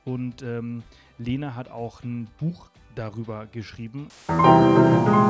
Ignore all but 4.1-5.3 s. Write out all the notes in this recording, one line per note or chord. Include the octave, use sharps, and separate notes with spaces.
E2
C6
C3 E3 G3 G5 A#5
E2
C3 E3 G3
A#2
G#3
C6